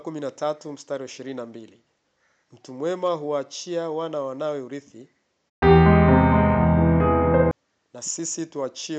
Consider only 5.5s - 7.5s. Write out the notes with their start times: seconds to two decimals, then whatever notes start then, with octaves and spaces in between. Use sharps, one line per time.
5.62 E2 G4
5.85 G#3
6.08 C3
6.32 G#3
6.54 E2
6.77 E3
7.00 E3 G#4
7.23 E3
7.34 C5